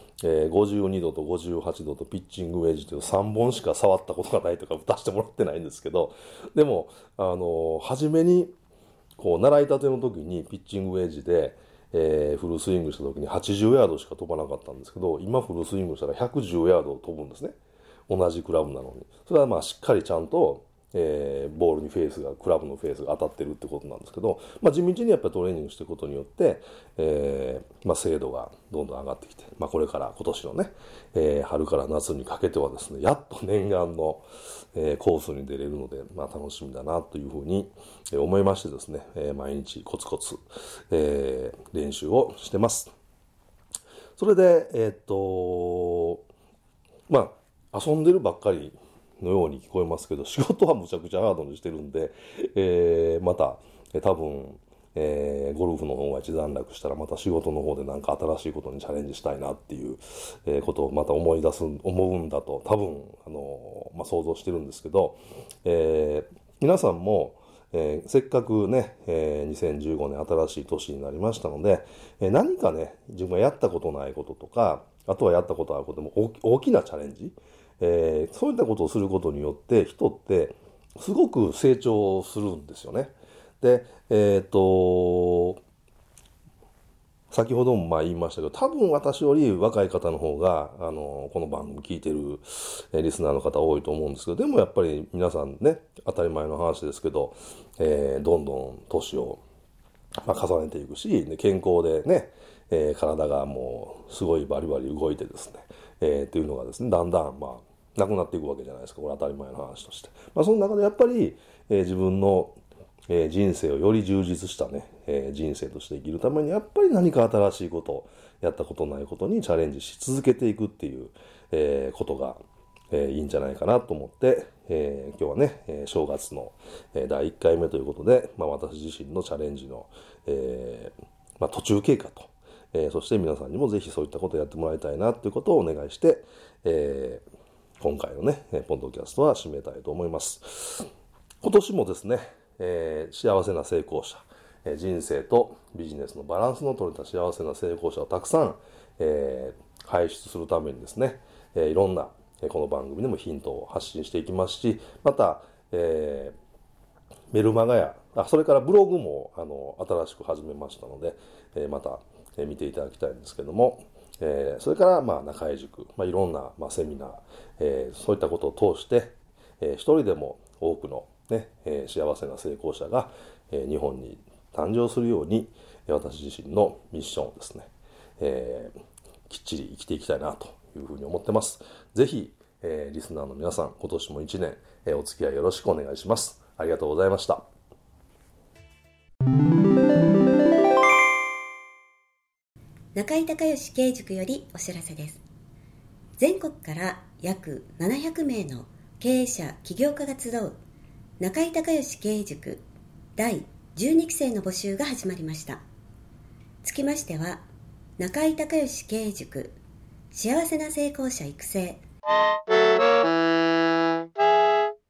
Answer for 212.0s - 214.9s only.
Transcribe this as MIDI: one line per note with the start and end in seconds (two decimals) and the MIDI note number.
212.06 212.34 75
212.06 212.34 81
212.06 212.34 84
212.50 212.74 54
212.50 212.74 69
212.50 212.74 76
212.79 213.03 58
212.79 213.03 73
212.79 213.03 88
213.04 214.00 52
214.18 214.65 68
214.18 214.65 76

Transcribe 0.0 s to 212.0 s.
えー、52度と58度とピッチングウェッジという3本しか触ったことがないとか打たせてもらってないんですけど、でも、あの、初めに、こう、習いたての時にピッチングウェッジで、えー、フルスイングした時に80ヤードしか飛ばなかったんですけど、今フルスイングしたら110ヤード飛ぶんですね。同じクラブなのに。それはまあしっかりちゃんと、えー、ボールにフェースが、クラブのフェースが当たってるってことなんですけど、まあ、地道にやっぱりトレーニングしていくことによって、えー、まあ、精度がどんどん上がってきて、まあ、これから今年のね、えー、春から夏にかけてはですね、やっと念願の、えー、コースに出れるので、まあ、楽しみだなというふうに思いましてですね、えー、毎日コツコツ、えー、練習をしてます。それで、え、っと、まあ、遊んでるばっかりのように聞こえますけど、仕事はむちゃくちゃハードにしてるんで、えー、また、え多分、えー、ゴルフの方が一段落したらまた仕事の方でなんか新しいことにチャレンジしたいなっていう、えー、ことをまた思い出す、思うんだと多分、あの、まあ、想像してるんですけど、えー、皆さんも、えー、せっかくね、えー、2015年新しい年になりましたので、えー、何かね、自分がやったことないこととか、あとはやったことあることでも大きなチャレンジ、えー、そういったことをすることによって人ってすごく成長するんですよね。で、えっ、と、先ほどもまあ言いましたけど、多分私より若い方の方が、あの、この番組聞いてる、リスナーの方多いと思うんですけど、でもやっぱり皆さんね、当たり前の話ですけど、えー、どんどん年を、まあ、重ねていくし、健康でね、えー、体がもうすごいバリバリ動いてですね、えー、っていうのがですね、だんだんまあ、なくなっていくわけじゃないですか。これ当たり前の話として。まあ、その中でやっぱり、えー、自分の、えー、人生をより充実したね、えー、人生として生きるために、やっぱり何か新しいこと、やったことないことにチャレンジし続けていくっていう、え、ことが、え、いいんじゃないかなと思って、え、今日はね、え、正月の、え、第1回目ということで、まあ、私自身のチャレンジの、えまあ、途中経過と、え、そして皆さんにもぜひそういったことをやってもらいたいなということをお願いして、えー、今回のね、ポンドキャストは締めたいと思います。今年もですね、えー、幸せな成功者え、人生とビジネスのバランスの取れた幸せな成功者をたくさん、えー、輩出するためにですね、え、いろんな、えこの番組でもヒントを発信していきますし、また、えー、メルマガや、あ、それからブログも、あの、新しく始めましたので、え、また、え、見ていただきたいんですけども、えー、それから、まあ、中井塾、まあ、いろんな、まあ、セミナー、えー、そういったことを通して、えー、一人でも多くの、ね、え、幸せな成功者が、え、日本に誕生するように、私自身のミッションをですね、え、きっちり生きていきたいなというふうに思ってます。ぜひ、え、リスナーの皆さん、今年も一年、え、お付き合いよろしくお願いします。ありがとうございました。中井隆義経営塾よりお知らせです。全国から約700名の 経営者、起業家が集う中井隆義経営塾第 12期生の募集が始まりました。つきましては、中井隆義経営塾幸せな成功者育成